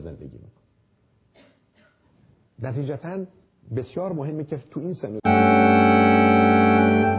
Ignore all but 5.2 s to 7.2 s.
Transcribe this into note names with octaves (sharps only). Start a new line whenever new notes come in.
G2 A3 C#4 F#5 G5 E6